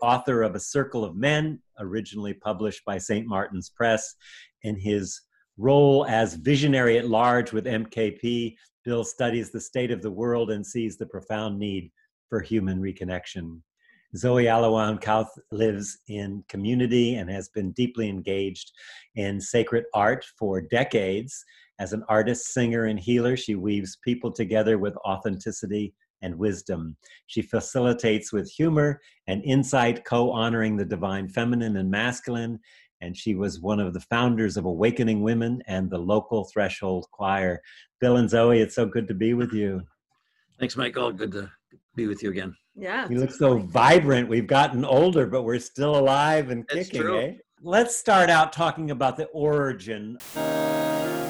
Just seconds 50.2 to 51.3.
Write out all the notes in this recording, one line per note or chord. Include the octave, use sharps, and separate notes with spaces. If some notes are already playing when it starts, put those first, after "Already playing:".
C3 D#3 A#3 C#4 D#4
F4